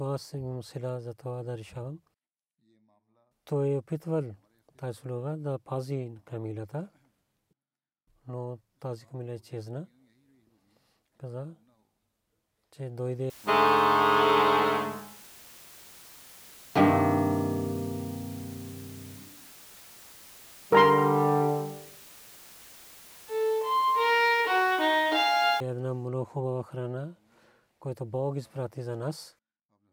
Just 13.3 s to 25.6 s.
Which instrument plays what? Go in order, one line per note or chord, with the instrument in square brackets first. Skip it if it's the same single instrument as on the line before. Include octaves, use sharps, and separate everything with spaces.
[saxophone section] G#2 D3 G#3 A3
[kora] G2 C3 D#3 A#3
[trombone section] D3 G3 [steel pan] A#4 A#5 C6
[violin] A4
C6
A#4
F#4
D#4
F5 G#5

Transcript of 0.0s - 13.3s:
аз имам сила за това да решавам. Той е опитвал тази слуга да пази камилата, но тази камила изчезна. Каза, че дойде